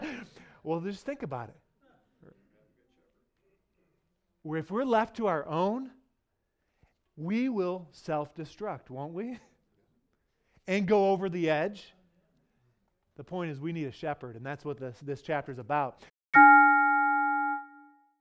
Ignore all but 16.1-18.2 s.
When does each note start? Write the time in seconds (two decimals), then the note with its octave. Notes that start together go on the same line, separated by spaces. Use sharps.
16.34 D4 G#5 F6 A#6 C#7